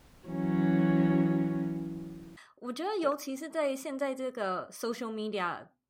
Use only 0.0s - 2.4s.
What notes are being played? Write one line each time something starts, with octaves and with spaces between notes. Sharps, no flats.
E3 F#3 C#4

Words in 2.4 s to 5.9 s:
我觉得，尤其是在现在这个 social media